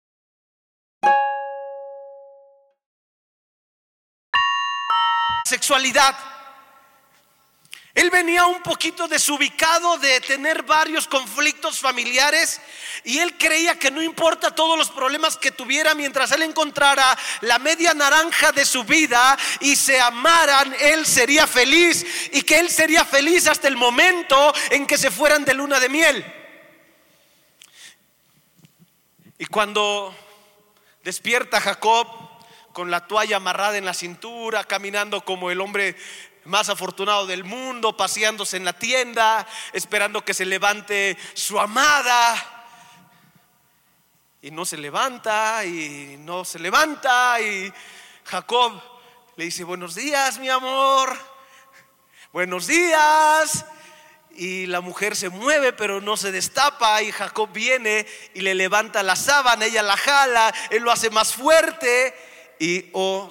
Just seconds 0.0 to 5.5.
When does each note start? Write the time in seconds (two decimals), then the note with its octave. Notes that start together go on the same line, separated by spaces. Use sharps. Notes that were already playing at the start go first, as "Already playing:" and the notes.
1.03 C#5 G#5
4.34 B5 C#6 A6 A#6 F7
4.90 A#5 E6